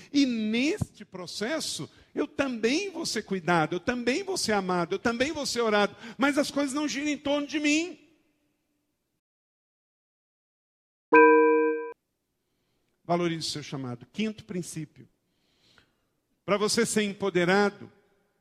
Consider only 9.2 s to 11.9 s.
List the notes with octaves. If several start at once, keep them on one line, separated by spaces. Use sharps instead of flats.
D#4 A#4 B5 G6 D7 D#7